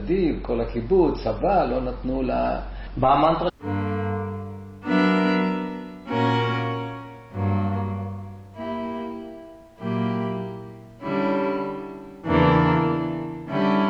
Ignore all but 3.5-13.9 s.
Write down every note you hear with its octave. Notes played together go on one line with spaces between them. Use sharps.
G2 D3 A#3
F#3 B3 D4 A#4 E5
A#2 A#3 C#4 F#4 A#4
G2 F#3 A#3
A#3 E4 G4
A#2 F#3 A#3 E4 G4
D3 G3 C#4 E4
E2 C#3 E3 A#3 D4
D3 G3 C#4 E4 G4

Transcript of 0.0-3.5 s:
אדיב, כל הקיבוץ, צבא, לא נתנו לה... מה המנטרה